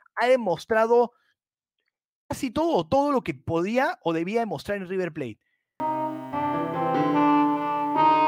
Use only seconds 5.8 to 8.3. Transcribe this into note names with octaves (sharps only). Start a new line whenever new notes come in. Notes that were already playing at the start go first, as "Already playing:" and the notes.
Already playing: C3 D#4
C3 D4
E3
E3 C4
D3
D4
D4
D3 D#4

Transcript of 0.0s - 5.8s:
ha demostrado casi todo, todo lo que podía o debía demostrar en River Plate.